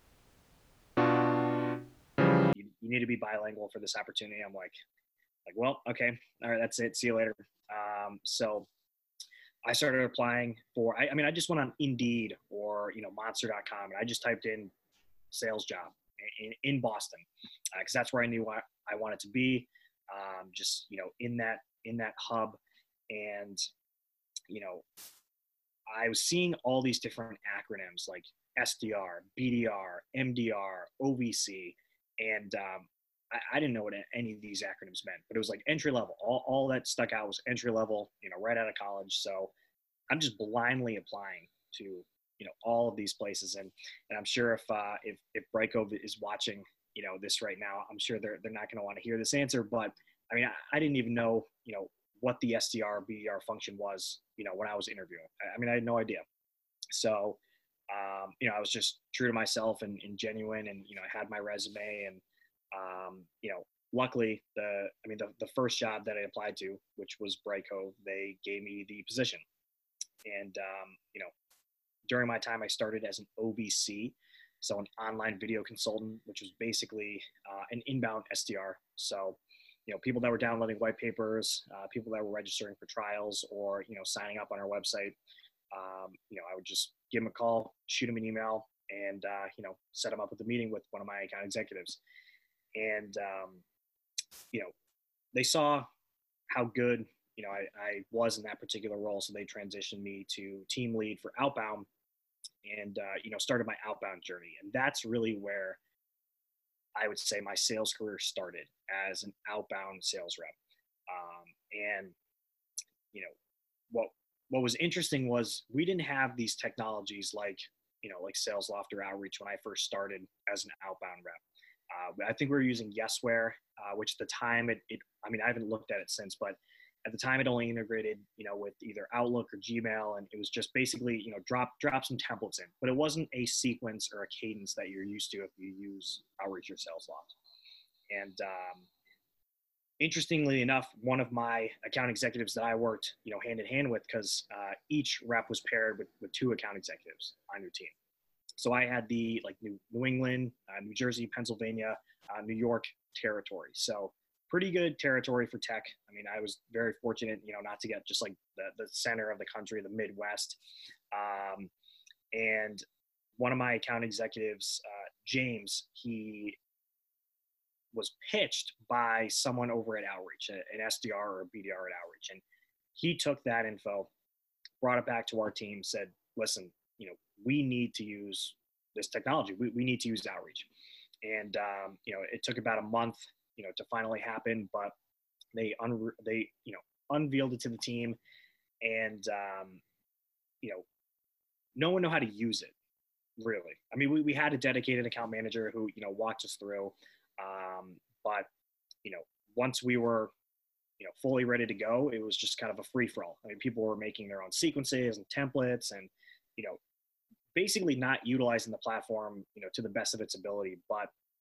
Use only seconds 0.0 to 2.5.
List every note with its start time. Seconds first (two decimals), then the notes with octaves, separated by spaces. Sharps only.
0.97 B2 D4 F4 F#4
2.18 C#3 E3 F3 G3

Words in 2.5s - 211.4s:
You, you need to be bilingual for this opportunity. I'm like, like, well, okay, all right, that's it. See you later. Um, so I started applying for, I, I, mean, I just went on Indeed or, you know, monster.com and I just typed in sales job in, in Boston because uh, that's where I knew I, I wanted to be. Um, just, you know, in that, in that hub and, you know, I was seeing all these different acronyms like SDR, BDR, MDR, OVC, and um, I, I, didn't know what any of these acronyms meant, but it was like entry level. All, all that stuck out was entry level, you know, right out of college. So I'm just blindly applying to you know all of these places, and and I'm sure if uh, if if Brightcove is watching, you know, this right now, I'm sure they're they're not going to want to hear this answer. But I mean, I, I didn't even know, you know, what the SDR BDR function was, you know, when I was interviewing. I, I mean, I had no idea. So um, you know, I was just true to myself and, and, genuine and, you know, I had my resume and, um, you know, luckily the, I mean, the, the first job that I applied to, which was Brightcove, they gave me the position. And, um, you know, during my time, I started as an OVC, so an online video consultant, which was basically uh, an inbound SDR. So, you know, people that were downloading white papers, uh, people that were registering for trials or, you know, signing up on our website, um, you know, I would just give them a call, shoot them an email, and uh, you know, set them up with a meeting with one of my account executives. And um, you know, they saw how good you know I, I, was in that particular role, so they transitioned me to team lead for outbound, and uh, you know, started my outbound journey. And that's really where I would say my sales career started as an outbound sales rep. Um, and you know what what was interesting was we didn't have these technologies like you know like SalesLoft or Outreach when I first started as an outbound rep. Uh, I think we were using Yesware, uh, which at the time it, it I mean I haven't looked at it since, but at the time it only integrated you know with either outlook or gmail and it was just basically you know drop drop some templates in but it wasn't a sequence or a cadence that you're used to if you use outreach or SalesLoft and um, interestingly enough one of my account executives that i worked you know hand in hand with because uh, each rep was paired with, with two account executives on your team so i had the like new, new england uh, new jersey pennsylvania uh, new york territory so pretty good territory for tech. I mean, I was very fortunate, you know, not to get just like the, the center of the country, the Midwest. Um, and one of my account executives, uh, James, he was pitched by someone over at Outreach, an SDR or a BDR at Outreach. And he took that info, brought it back to our team, said, listen, you know, we need to use this technology. We, we need to use Outreach. And, um, you know, it took about a month you know to finally happen. But they un- they you know unveiled it to the team, and um, you know no one know how to use it really. I mean, we, we had a dedicated account manager who you know walked us through, um, but you know once we were you know fully ready to go, it was just kind of a free for all. I mean, people were making their own sequences and templates, and you know basically not utilizing the platform you know to the best of its ability but